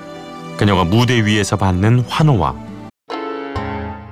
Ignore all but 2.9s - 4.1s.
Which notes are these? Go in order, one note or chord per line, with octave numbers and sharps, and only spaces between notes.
C#3 E4 F4 A4 B4
E2 A2 G#3 C4 C#4 D#4 A5